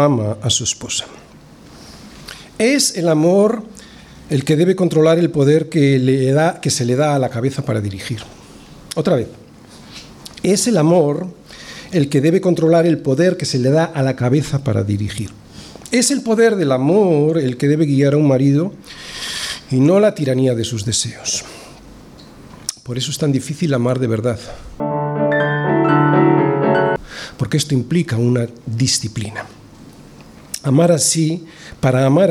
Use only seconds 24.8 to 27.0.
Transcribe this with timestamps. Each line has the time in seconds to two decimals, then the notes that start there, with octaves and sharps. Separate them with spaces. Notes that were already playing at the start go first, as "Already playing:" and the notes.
Already playing: D3 A3 D4
24.91 D3
25.15 A3 D4
25.32 A6
25.40 D3 G6
25.64 F#3 A3 E4
25.84 E6
25.89 D3 F#6
26.13 F#3 A3 E4
26.38 C#3
26.62 F#3 A3 C#4
26.75 F#6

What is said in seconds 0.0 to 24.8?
ama a su esposa. Es el amor el que debe controlar el poder que, le da, que se le da a la cabeza para dirigir. Otra vez, es el amor el que debe controlar el poder que se le da a la cabeza para dirigir. Es el poder del amor el que debe guiar a un marido y no la tiranía de sus deseos. Por eso es tan difícil amar de verdad,